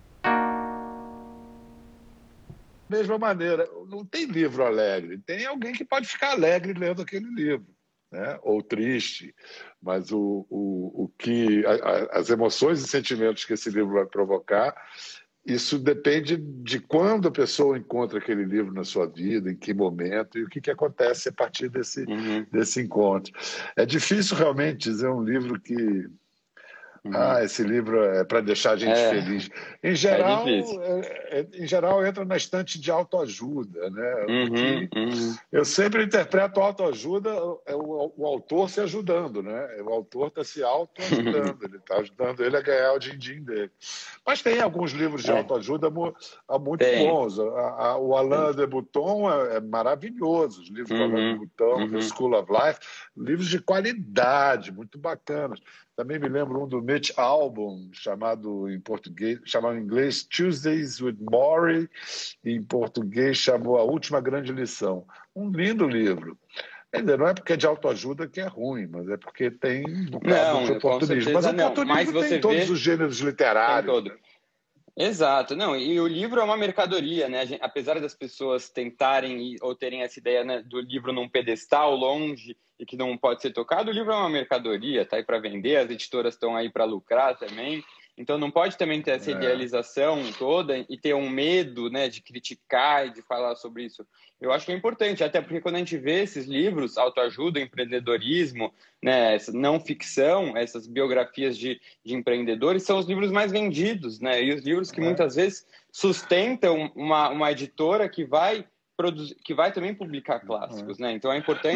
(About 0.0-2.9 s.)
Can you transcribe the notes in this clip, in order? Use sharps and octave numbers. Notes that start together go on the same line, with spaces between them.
A#3 D4 D#4 F#4